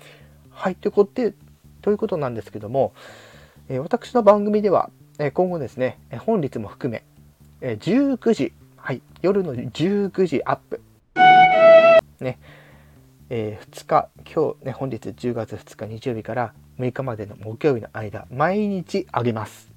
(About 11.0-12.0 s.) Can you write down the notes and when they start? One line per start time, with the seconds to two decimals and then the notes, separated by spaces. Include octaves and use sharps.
11.17 F#5
11.55 E5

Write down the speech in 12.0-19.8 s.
ね。えー、2日、今日ね、本日10月2日日曜日から6日までの木曜日の間、毎日あげます。